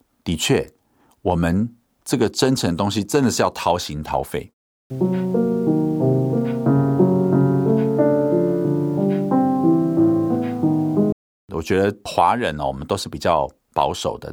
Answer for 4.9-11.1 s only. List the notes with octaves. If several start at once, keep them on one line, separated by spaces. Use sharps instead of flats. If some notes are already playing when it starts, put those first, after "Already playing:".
Already playing: C3
F#3
A#3
D#3
C3
A#3
C#3
F#3
C#3
A3
D4
F3
D3
G3
C4
E3
A2
B3
D#3
G#3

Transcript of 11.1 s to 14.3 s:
我觉得华人呢，我们都是比较保守的。